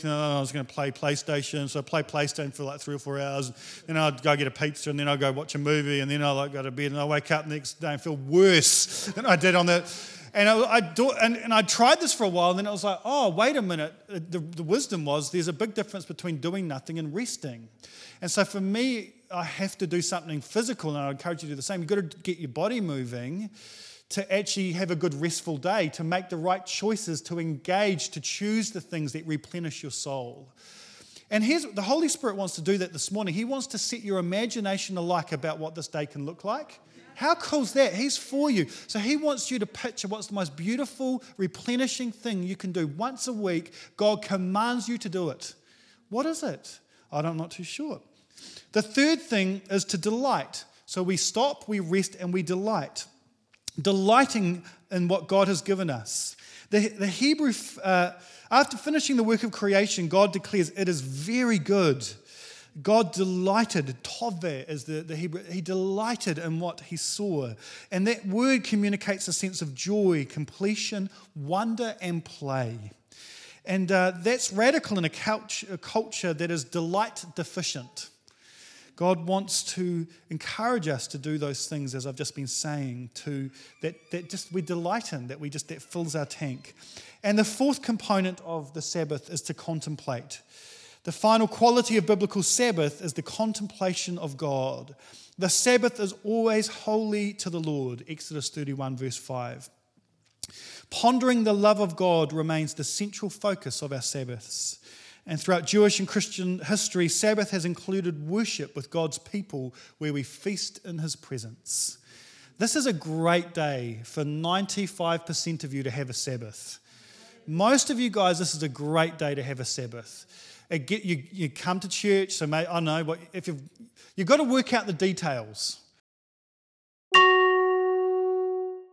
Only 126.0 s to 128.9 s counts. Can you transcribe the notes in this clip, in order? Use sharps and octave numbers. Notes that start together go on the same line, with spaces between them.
F#4 C#6 A#6 F7